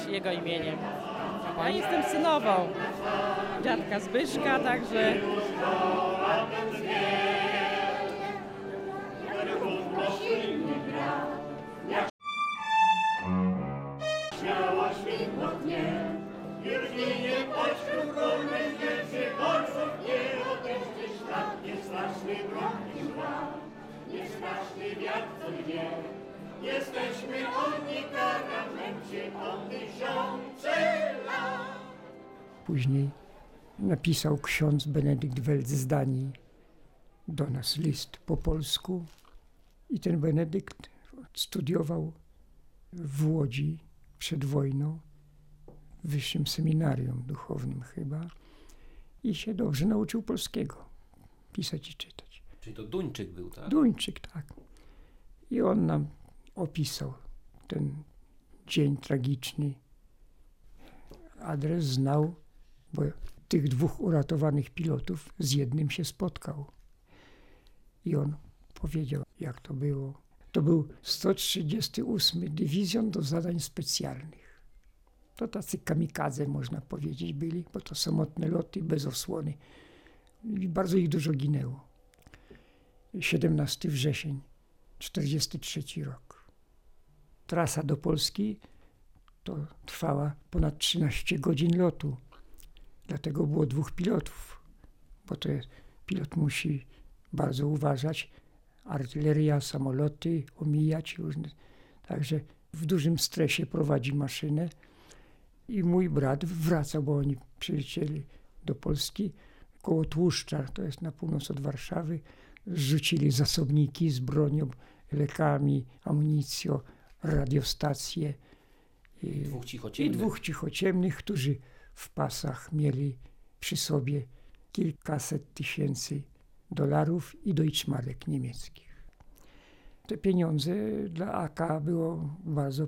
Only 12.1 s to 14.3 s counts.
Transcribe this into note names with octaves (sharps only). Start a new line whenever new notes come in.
D6
A5
F#2
C#2
D#5